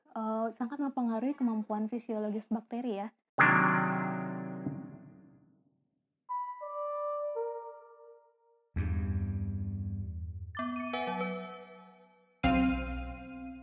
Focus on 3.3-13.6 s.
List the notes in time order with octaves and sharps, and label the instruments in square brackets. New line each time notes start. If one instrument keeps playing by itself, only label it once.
[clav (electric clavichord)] C3 D#3 F#3 G#3 A#3 D4
[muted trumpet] B5
D5
A#4
[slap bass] E2 G2
[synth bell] B3 D6 A6
C#7 D#7
B4 E5 F#5 G#5
F#3
B4
[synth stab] B1 C4 F5 D#7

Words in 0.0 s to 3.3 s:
uh, sangat mempengaruhi kemampuan fisiologis bakteri ya,